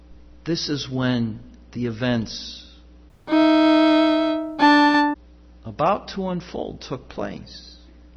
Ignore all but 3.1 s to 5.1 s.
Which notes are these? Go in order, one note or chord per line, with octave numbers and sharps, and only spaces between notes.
D#4 E5
D4 A5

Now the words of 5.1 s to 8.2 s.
about to unfold took place.